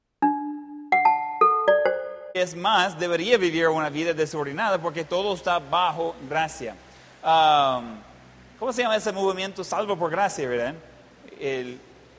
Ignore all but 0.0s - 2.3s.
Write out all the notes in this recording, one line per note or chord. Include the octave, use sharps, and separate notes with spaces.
D4
F#5
A5
A4
D5
C5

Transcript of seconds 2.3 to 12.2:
es más, debería vivir una vida desordenada porque todo está bajo gracia. Ah, ¿Cómo se llama ese movimiento? Salvo por gracia, ¿verdad? El,